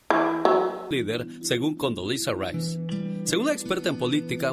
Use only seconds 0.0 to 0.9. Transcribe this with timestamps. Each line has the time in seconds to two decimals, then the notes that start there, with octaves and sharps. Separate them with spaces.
0.10 E3
0.45 F#3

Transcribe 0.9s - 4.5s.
líder según Condoleezza Rice. Según la experta en política,